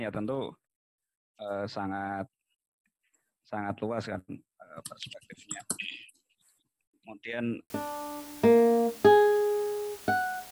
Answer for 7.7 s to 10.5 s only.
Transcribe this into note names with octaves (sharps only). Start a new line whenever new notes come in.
D4
A#3
G#4
F#5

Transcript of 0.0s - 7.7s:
ya tentu uh, sangat sangat luas kan uh, perspektifnya. Kemudian